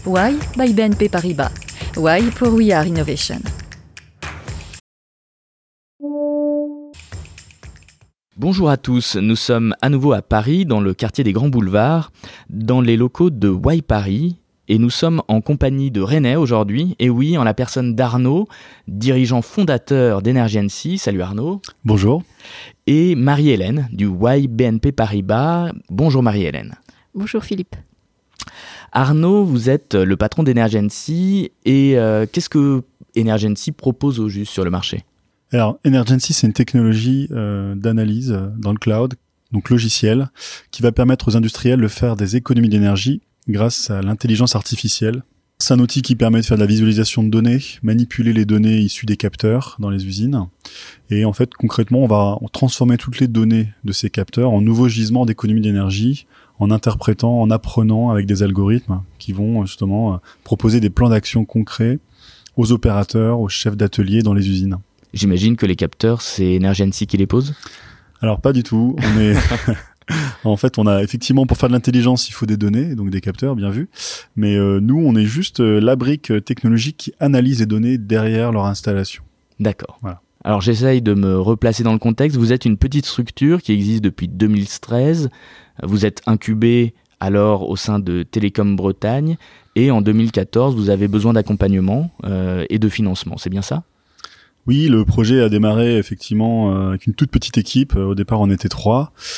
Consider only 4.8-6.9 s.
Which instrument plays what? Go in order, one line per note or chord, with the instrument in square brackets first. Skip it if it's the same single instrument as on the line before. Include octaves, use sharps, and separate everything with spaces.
[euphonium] D4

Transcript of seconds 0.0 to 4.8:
Why? By BNP Paribas. Why? Pour We Are Innovation.